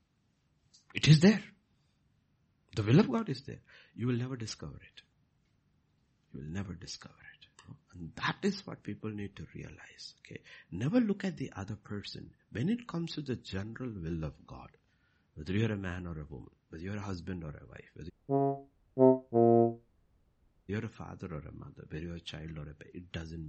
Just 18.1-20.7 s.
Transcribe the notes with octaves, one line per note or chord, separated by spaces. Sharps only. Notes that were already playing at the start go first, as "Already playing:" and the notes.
C#3
C3
A#2